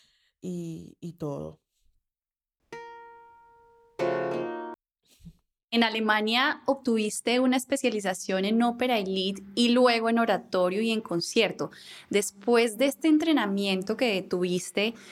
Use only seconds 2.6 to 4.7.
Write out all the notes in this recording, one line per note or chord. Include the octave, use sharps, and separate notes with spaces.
A#4
C#3 F3 A3 F#4
A#3 D#4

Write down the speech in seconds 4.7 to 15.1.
En Alemania obtuviste una especialización en ópera y lead y luego en oratorio y en concierto. Después de este entrenamiento que tuviste,